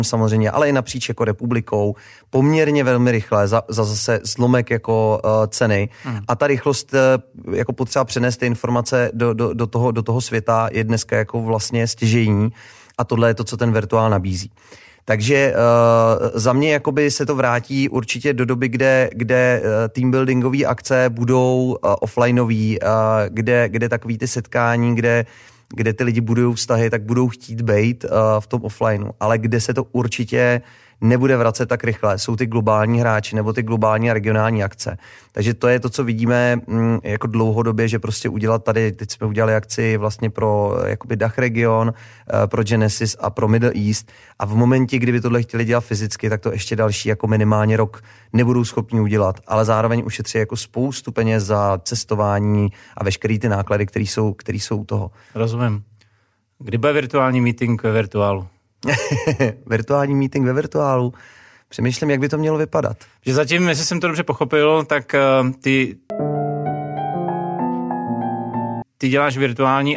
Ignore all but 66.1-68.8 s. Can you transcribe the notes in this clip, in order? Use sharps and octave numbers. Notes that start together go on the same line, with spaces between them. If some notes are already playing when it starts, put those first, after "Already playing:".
Already playing: G#3 D#5 E5
D3
F5
D3 F#5
G5
F3
G#5
B3 A5
G#5
A#2
G5
A#2 A5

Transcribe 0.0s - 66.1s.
samozřejmě, ale i napříč jako republikou, poměrně velmi rychle, za, za zase zlomek jako uh, ceny. Hmm. A ta rychlost, uh, jako potřeba přenést ty informace do, do, do, toho, do toho světa je dneska jako vlastně stěžení a tohle je to, co ten virtuál nabízí. Takže uh, za mě jakoby se to vrátí určitě do doby, kde, kde uh, team buildingové akce budou uh, offlineový, uh, kde, kde takový ty setkání, kde kde ty lidi budují vztahy, tak budou chtít být uh, v tom offlineu, ale kde se to určitě nebude vracet tak rychle. Jsou ty globální hráči nebo ty globální a regionální akce. Takže to je to, co vidíme mm, jako dlouhodobě, že prostě udělat tady, teď jsme udělali akci vlastně pro jakoby Dach region, eh, pro Genesis a pro Middle East a v momentě, kdyby tohle chtěli dělat fyzicky, tak to ještě další jako minimálně rok nebudou schopni udělat, ale zároveň ušetří jako spoustu peněz za cestování a veškeré ty náklady, které jsou, které jsou u toho. Rozumím. Kdy bude virtuální meeting ve virtuálu? virtuální meeting ve virtuálu. Přemýšlím, jak by to mělo vypadat. Že zatím, jestli jsem to dobře pochopil, tak uh, ty,